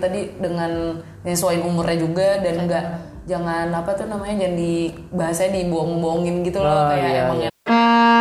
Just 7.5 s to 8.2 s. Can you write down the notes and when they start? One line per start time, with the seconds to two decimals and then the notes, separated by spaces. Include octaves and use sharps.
7.68 A#3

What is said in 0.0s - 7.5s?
tadi dengan nyesuaiin umurnya juga dan enggak jangan apa tuh namanya jangan di bahasanya dibohong-bohongin gitu loh Oh, kayak iya, emang iya.